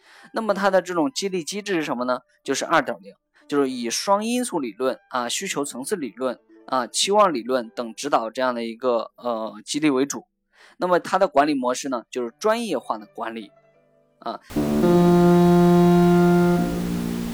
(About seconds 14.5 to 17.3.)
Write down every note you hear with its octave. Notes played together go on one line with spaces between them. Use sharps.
D2
F3
A#1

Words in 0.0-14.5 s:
那么它的这种激励机制是什么呢？就是二点零。就是以双因素理论啊、需求层次理论啊、期望理论等指导这样的一个呃激励为主。那么它的管理模式呢，就是专业化的管理啊。